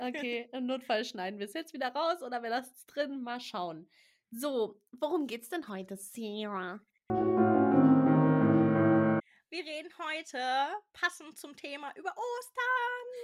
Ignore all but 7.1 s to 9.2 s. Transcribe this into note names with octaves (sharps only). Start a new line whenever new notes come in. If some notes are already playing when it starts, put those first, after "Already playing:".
Already playing: A2 F#4
F#4
A2 F4
C#4
D#3 C4
D#3
A2
A2